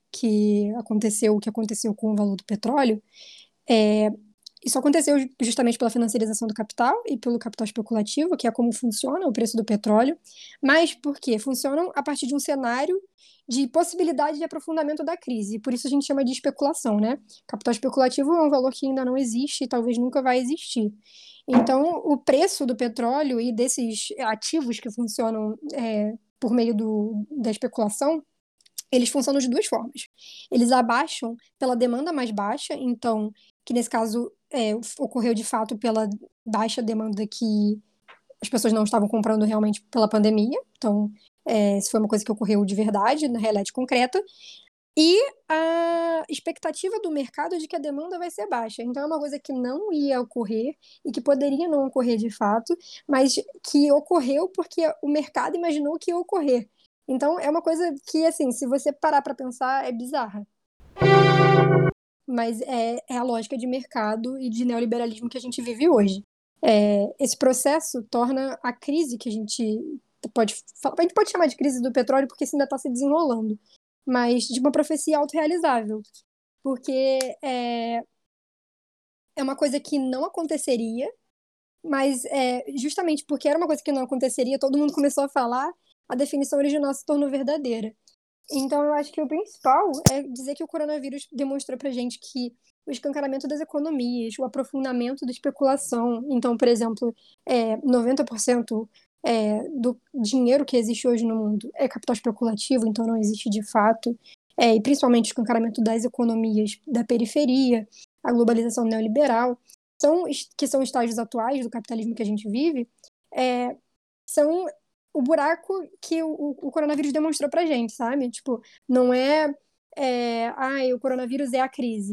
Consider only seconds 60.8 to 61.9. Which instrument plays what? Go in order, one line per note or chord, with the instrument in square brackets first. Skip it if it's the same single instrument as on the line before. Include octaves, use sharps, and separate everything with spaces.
[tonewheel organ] C#3 E3 F#4 [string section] G4